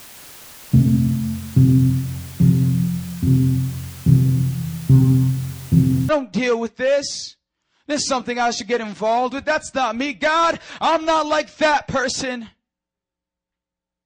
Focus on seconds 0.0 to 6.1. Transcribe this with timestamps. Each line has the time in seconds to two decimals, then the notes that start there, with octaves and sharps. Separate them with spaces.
0.73 F2 C3 A3
1.56 F2 C3
2.40 F2 C3 F3
3.22 F2 C3
4.06 F2 C3 E3
4.89 F2 C3
5.72 F2 C3 E3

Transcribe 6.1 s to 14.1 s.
don't deal with this. This is something I should get involved with. That's not me. God, I'm not like that person.